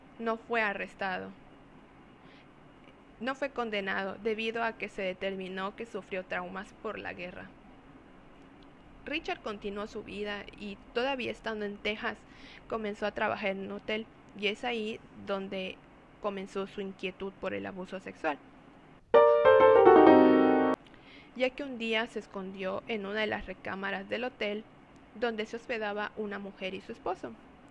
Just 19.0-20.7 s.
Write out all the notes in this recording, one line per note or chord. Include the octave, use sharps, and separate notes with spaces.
A#4 D5
A4 C5
A4 C5
G4 A#4
F#4 A4
D#4 G4
C4 D#4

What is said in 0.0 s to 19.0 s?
no fue arrestado. No fue condenado debido a que se determinó que sufrió traumas por la guerra. Richard continuó su vida y todavía estando en Texas comenzó a trabajar en un hotel y es ahí donde comenzó su inquietud por el abuso sexual